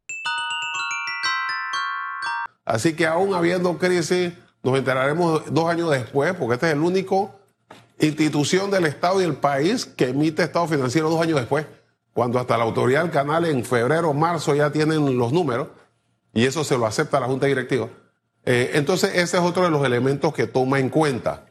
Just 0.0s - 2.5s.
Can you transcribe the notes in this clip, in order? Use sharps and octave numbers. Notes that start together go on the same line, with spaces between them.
E7
A#5 D#6 F#6 F#7
F#7
F7
E7
C#6 E7
F6
D7
B6
C6 E6 G6 B6
A6
C#6 F6 G6
A#5 D6 G6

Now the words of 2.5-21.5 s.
Así que aún habiendo crisis, nos enteraremos dos años después, porque esta es el único institución del Estado y el país que emite estado financiero dos años después, cuando hasta la autoridad del canal en febrero, marzo ya tienen los números y eso se lo acepta la Junta Directiva. Eh, entonces, ese es otro de los elementos que toma en cuenta.